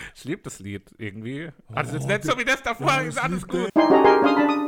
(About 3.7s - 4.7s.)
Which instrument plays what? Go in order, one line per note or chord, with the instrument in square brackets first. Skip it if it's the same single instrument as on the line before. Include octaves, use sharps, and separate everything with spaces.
[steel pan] D#4 E4 D5 G5 G#5 C6
C#4 F#4 G4 A4 D#5 A#5
G4 G#4 A#4 G#5 C6
C#4 D4 F5 C6 D#6
D4 A5 B5
D#6